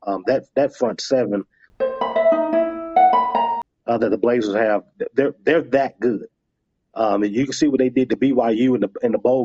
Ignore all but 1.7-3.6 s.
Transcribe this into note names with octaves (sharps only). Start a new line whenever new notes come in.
C5
B5
E5
D#4
E4
F#5
B5
A#5